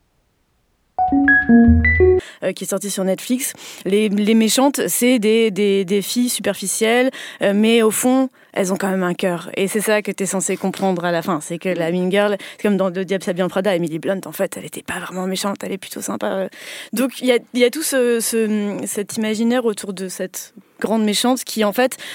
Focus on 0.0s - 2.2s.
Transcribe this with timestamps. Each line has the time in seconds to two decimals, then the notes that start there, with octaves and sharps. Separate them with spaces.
0.99 F#5
1.12 C#4
1.28 G#6
1.49 A#3
1.68 E2
1.85 B6
2.00 F#4